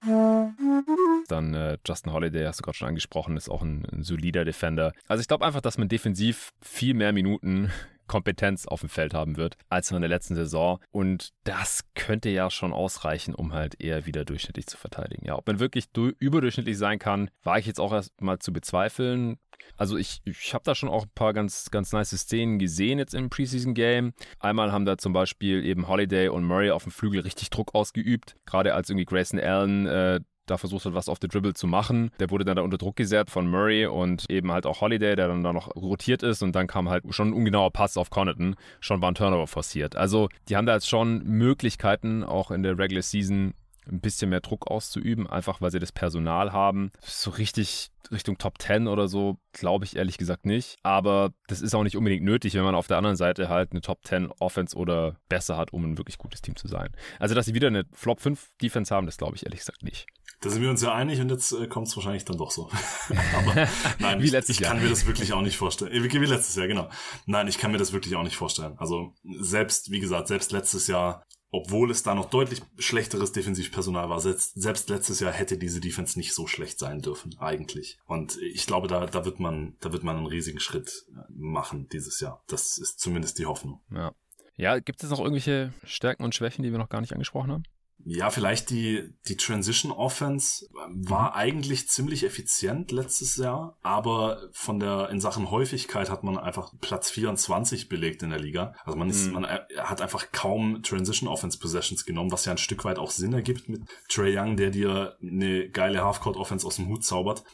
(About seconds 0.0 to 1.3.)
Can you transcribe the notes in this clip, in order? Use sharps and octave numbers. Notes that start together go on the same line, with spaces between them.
A3
C#4
D#4
F#4
E4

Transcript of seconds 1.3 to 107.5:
Dann äh, Justin Holiday, hast du gerade schon angesprochen, ist auch ein, ein solider Defender. Also ich glaube einfach, dass man defensiv viel mehr Minuten Kompetenz auf dem Feld haben wird als in der letzten Saison. Und das könnte ja schon ausreichen, um halt eher wieder durchschnittlich zu verteidigen. Ja, ob man wirklich überdurchschnittlich sein kann, war ich jetzt auch erst mal zu bezweifeln. Also ich, ich habe da schon auch ein paar ganz, ganz nice Szenen gesehen jetzt im Preseason-Game. Einmal haben da zum Beispiel eben Holiday und Murray auf dem Flügel richtig Druck ausgeübt. Gerade als irgendwie Grayson Allen äh, da versucht hat, was auf der Dribble zu machen. Der wurde dann da unter Druck gesetzt von Murray und eben halt auch Holiday, der dann da noch rotiert ist und dann kam halt schon ein ungenauer Pass auf Connaughton. Schon war ein Turnover forciert. Also die haben da jetzt schon Möglichkeiten, auch in der Regular Season ein bisschen mehr Druck auszuüben, einfach weil sie das Personal haben. So richtig Richtung Top 10 oder so, glaube ich ehrlich gesagt nicht. Aber das ist auch nicht unbedingt nötig, wenn man auf der anderen Seite halt eine Top 10 Offense oder besser hat, um ein wirklich gutes Team zu sein. Also, dass sie wieder eine Flop 5 Defense haben, das glaube ich ehrlich gesagt nicht. Da sind wir uns ja einig und jetzt äh, kommt es wahrscheinlich dann doch so. Aber nein, wie ich, letztes ich kann mir das wirklich auch nicht vorstellen. Wie, wie letztes Jahr, genau. Nein, ich kann mir das wirklich auch nicht vorstellen. Also selbst, wie gesagt, selbst letztes Jahr, obwohl es da noch deutlich schlechteres Defensivpersonal war, selbst, selbst letztes Jahr hätte diese Defense nicht so schlecht sein dürfen, eigentlich. Und ich glaube, da, da wird man, da wird man einen riesigen Schritt äh, machen dieses Jahr. Das ist zumindest die Hoffnung. Ja. Ja, gibt es noch irgendwelche Stärken und Schwächen, die wir noch gar nicht angesprochen haben? Ja, vielleicht die, die Transition Offense war mhm. eigentlich ziemlich effizient letztes Jahr, aber von der, in Sachen Häufigkeit hat man einfach Platz 24 belegt in der Liga. Also man ist, mhm. man äh, hat einfach kaum Transition Offense Possessions genommen, was ja ein Stück weit auch Sinn ergibt mit Trey Young, der dir eine geile Halfcourt Offense aus dem Hut zaubert.